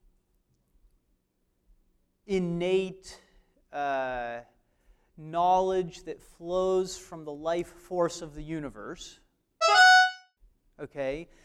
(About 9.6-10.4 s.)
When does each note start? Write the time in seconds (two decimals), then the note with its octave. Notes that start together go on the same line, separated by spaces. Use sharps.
9.62 E5
9.68 G#4
9.74 F#5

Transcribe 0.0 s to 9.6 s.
innate. Uh, knowledge that flows from the life force of the universe.